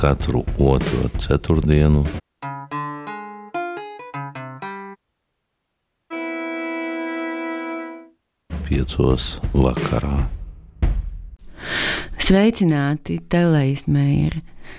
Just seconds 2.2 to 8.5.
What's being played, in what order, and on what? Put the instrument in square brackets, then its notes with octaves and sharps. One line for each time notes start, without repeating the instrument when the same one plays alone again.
[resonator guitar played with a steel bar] C#3
D3
G#3
F4
G#4
B4
C#3
C3
G3
[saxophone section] B3 C4 E4